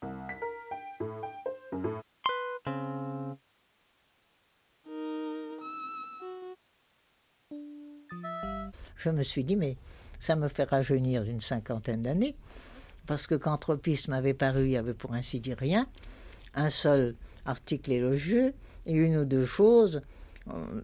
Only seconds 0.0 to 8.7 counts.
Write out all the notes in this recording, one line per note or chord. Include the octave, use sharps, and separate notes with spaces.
C2
B6
A#4
G5
A2
G5
C5
F#2
A2
B4 C6
C#3 C4
D#4 A#4
E6
F#4
D4
F3 D#6 A6
E5
G1 G3 F5